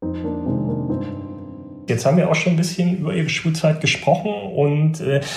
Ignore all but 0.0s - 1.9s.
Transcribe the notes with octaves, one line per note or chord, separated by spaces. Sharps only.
F2 C4 D#4
A#3 D4
C3 D#3 G#3 C4
A#3 D4
G2 C4 D#4